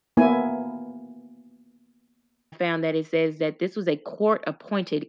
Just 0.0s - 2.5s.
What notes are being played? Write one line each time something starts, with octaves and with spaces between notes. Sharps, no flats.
A#3 B3 E4 G#5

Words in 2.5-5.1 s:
found that it says that this was a court-appointed